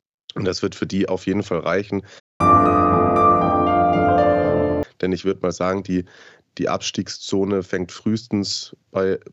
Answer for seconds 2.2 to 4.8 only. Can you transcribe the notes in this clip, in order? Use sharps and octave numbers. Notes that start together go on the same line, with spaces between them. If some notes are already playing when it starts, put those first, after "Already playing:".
G1 F2 D3 A3 D6
D#6
G1 F2 D3 A3
D6
G1 F2 D3 A3 G5
F5
G1 F2 D3 A3 F5
C5
D5
F1 F2 D3 A3